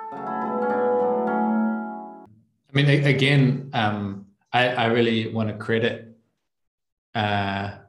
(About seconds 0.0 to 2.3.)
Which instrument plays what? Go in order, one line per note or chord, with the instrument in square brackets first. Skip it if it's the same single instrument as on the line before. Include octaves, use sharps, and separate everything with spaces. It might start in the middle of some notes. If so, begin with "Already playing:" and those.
Already playing: [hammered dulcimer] A4
C#3 F#3 A3
E4
B2 G#3 E4
C#4
B2 G#3 D4
A2 F#3 A3
A2 F#3 A3 C#4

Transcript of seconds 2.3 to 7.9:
I mean, again, um, I, I, really want to credit uh,